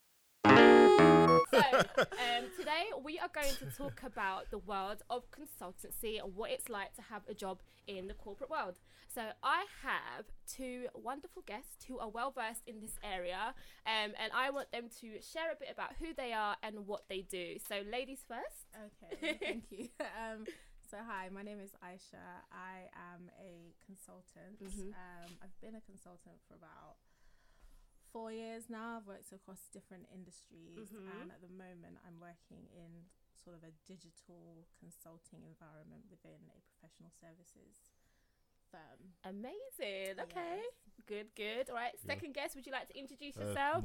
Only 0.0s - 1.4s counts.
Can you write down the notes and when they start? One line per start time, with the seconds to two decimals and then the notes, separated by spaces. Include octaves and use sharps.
0.45 G#2 C3 G#4
0.56 A#3 D4 F#4
0.99 E2 D#4
1.28 B4 C#6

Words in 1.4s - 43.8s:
so, um, today we are going to talk about the world of consultancy and what it's like to have a job in the corporate world. So, I have two wonderful guests who are well versed in this area, um, and I want them to share a bit about who they are and what they do. So, ladies first. Okay, thank you. Um, so hi, my name is Aisha. I am a consultant. Mhm. Um, I've been a consultant for about four years now. I've worked across different industries, Mhm. and at the moment, I'm working in sort of a digital consulting environment within a professional services firm. Amazing. Okay. Yes. Good, good. All right. Yeah. Second guest, would you like to introduce Uh, yourself?